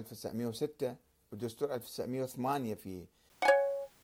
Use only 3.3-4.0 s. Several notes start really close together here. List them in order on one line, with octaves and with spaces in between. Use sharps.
F#5 G#5 C#5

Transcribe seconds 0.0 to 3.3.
1906 ودستور 1908 في